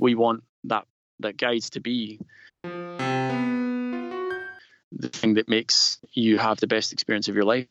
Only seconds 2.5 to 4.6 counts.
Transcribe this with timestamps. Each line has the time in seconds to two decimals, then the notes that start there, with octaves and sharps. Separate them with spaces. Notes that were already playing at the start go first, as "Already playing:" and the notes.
2.64 F3
2.99 C3
3.30 B3
3.93 F4
4.11 F#4
4.30 G6